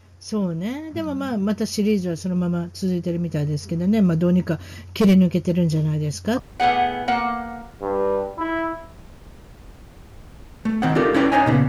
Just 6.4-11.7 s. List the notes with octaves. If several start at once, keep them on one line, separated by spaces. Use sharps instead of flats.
A2 B3 G#4 F#5
A#3 F#5
G2
E4
A3
D#3 C4 F#5
D4 D#4 F4 G4 A4 A#4
C#4 E4 B4 D5 G5
C#4 D#4 C5 C#5 D#5 G#5
A#2 C#3 B3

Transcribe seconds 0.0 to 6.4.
そうね。でもまあ、またシリーズはそのまま続いてるみたいですけどね、まあどうにか切り抜けてるんじゃないですか。